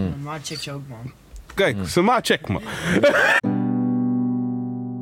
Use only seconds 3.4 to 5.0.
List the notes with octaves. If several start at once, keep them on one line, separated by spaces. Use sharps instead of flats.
B2 G3 B3 D4